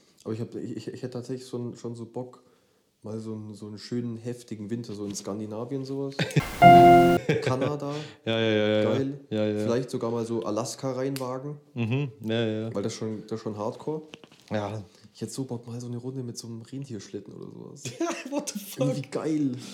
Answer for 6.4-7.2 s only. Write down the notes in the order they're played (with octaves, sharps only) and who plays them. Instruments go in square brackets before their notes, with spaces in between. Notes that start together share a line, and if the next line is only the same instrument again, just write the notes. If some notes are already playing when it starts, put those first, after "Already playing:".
[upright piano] C3 F3 [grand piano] F5